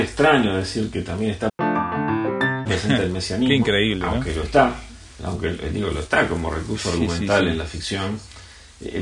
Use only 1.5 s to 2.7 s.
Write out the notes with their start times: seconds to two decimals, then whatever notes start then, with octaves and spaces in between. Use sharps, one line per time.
1.59 F3 A3 D4
1.75 F2 D6
1.92 D3 A3
2.08 A2
2.25 G3 C4
2.41 C3 A6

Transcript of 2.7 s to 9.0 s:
presente el mesianismo, increíble, aunque lo está, aunque digo lo está como recurso argumental en la ficción, eh,